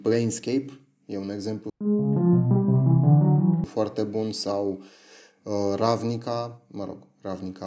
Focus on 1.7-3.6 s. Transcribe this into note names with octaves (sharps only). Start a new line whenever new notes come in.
G#3
C#3
F3
B2
G3
C3
E3
D3
F#3
E3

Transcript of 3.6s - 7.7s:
foarte bun, sau uh, Ravnica, mă rog, Ravnica